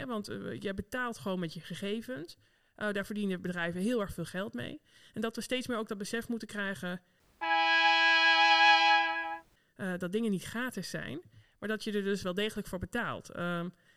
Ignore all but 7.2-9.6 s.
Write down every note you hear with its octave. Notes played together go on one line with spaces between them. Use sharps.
E4 G#5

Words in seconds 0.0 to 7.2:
Hè? Want jij betaalt gewoon met je gegevens. Eh, daar verdienen bedrijven heel erg veel geld mee. En dat we steeds meer ook dat besef moeten krijgen